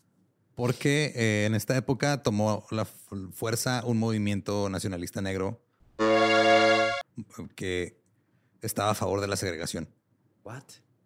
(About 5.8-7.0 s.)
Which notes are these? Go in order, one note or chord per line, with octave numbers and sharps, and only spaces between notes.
A2 C#5 F5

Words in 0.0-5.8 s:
porque eh, en esta época tomó la fu- fuerza un movimiento nacionalista negro